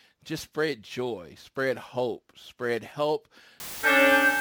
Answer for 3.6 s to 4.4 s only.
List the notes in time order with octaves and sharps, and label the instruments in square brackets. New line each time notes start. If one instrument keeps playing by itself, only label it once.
[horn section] C#4 D4 A4 [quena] G6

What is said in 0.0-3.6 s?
just spread joy spread hope spread help